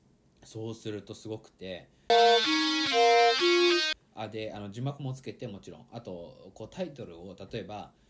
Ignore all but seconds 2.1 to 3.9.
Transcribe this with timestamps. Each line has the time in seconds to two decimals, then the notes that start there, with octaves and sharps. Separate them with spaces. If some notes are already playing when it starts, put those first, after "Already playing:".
Already playing: A3 A#4 F5
2.44 C#4 D#4
2.86 C#4
2.91 C4 A#4 F5
3.38 C#4 F4
3.70 D#4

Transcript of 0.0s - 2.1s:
そうするとすごくて